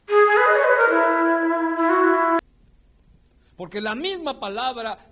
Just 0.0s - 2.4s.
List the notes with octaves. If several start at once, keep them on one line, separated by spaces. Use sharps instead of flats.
G#4
G#4
B4
D#5
C#5
B4
A#4
E4
E4
F#4
E4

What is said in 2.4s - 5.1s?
Porque la misma palabra